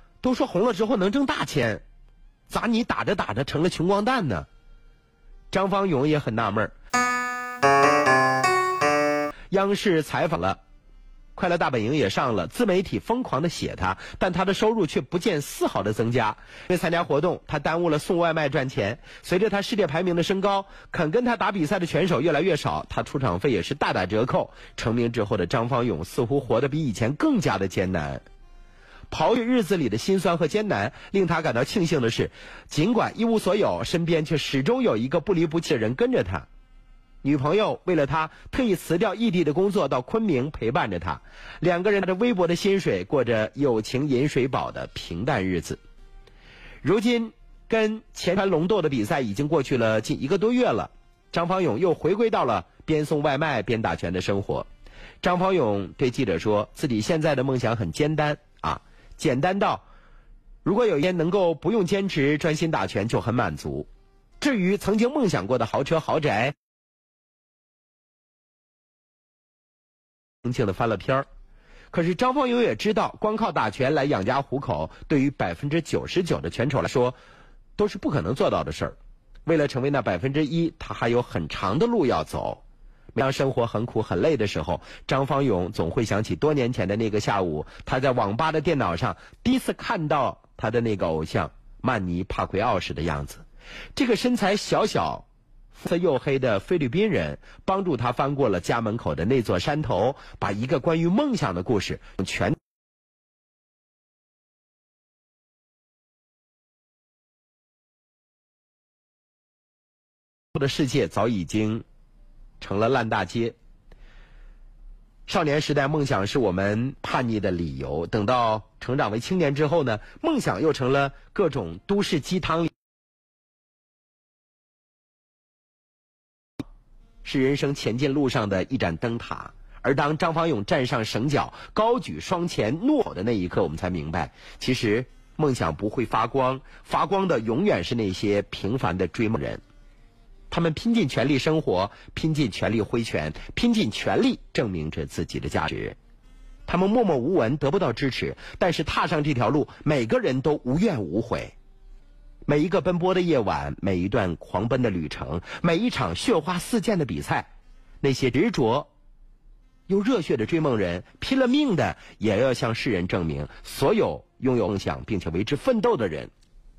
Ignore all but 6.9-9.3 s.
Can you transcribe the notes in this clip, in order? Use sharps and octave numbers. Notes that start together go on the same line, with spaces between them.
B3
C#3
D3
C3
F#4
D3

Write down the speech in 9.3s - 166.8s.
央视采访了，快乐大本营也上了，自媒体疯狂的写他，但他的收入却不见丝毫的增加。因为参加活动，他耽误了送外卖赚钱。随着他世界排名的升高，肯跟他打比赛的拳手越来越少，他出场费也是大打折扣。成名之后的张方勇似乎活得比以前更加的艰难。刨去日子里的辛酸和艰难，令他感到庆幸的是，尽管一无所有，身边却始终有一个不离不弃的人跟着他。女朋友为了他特意辞掉异地的工作，到昆明陪伴着他。两个人拿着微薄的薪水，过着友情饮水饱的平淡日子。如今，跟前川龙斗的比赛已经过去了近一个多月了，张方勇又回归到了边送外卖边打拳的生活。张方勇对记者说：“自己现在的梦想很简单啊。”简单到，如果有一天能够不用坚持专心打拳就很满足。至于曾经梦想过的豪车豪宅，轻轻的翻了篇儿。可是张方勇也知道，光靠打拳来养家糊口，对于百分之九十九的拳手来说，都是不可能做到的事儿。为了成为那百分之一，他还有很长的路要走。当生活很苦很累的时候，张方勇总会想起多年前的那个下午，他在网吧的电脑上第一次看到他的那个偶像曼尼帕奎奥时的样子。这个身材小小、肤色黝黑的菲律宾人，帮助他翻过了家门口的那座山头，把一个关于梦想的故事全。的世界早已经。成了烂大街。少年时代，梦想是我们叛逆的理由；等到成长为青年之后呢，梦想又成了各种都市鸡汤里是人生前进路上的一盏灯塔。而当张方勇站上绳脚，高举双拳怒吼的那一刻，我们才明白，其实梦想不会发光，发光的永远是那些平凡的追梦人。他们拼尽全力生活，拼尽全力挥拳，拼尽全力证明着自己的价值。他们默默无闻，得不到支持，但是踏上这条路，每个人都无怨无悔。每一个奔波的夜晚，每一段狂奔的旅程，每一场血花四溅的比赛，那些执着又热血的追梦人，拼了命的也要向世人证明：所有拥有梦想并且为之奋斗的人，